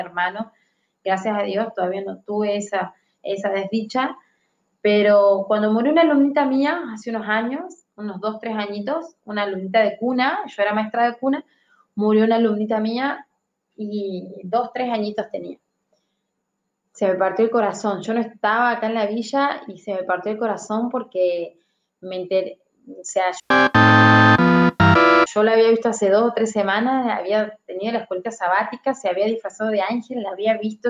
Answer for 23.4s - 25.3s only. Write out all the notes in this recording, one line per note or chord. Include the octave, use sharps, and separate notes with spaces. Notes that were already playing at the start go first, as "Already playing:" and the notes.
C4 G4 D5 G#5
A2 C4 D#4 G5 A5
F3 B3
G2 E3 F5 A#5
E4 F4 B4 D5